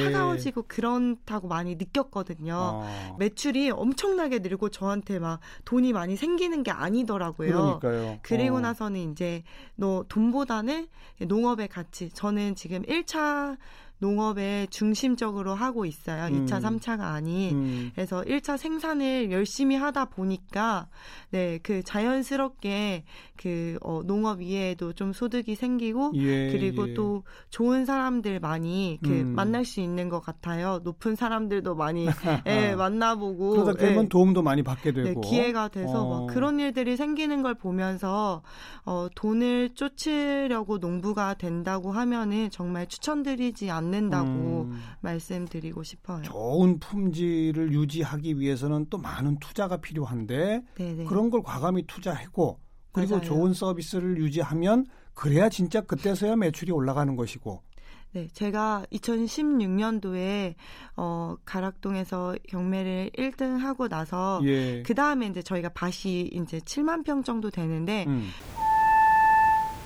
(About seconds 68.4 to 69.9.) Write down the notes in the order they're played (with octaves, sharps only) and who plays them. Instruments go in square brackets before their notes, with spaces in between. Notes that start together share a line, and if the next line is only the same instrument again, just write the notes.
[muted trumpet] A5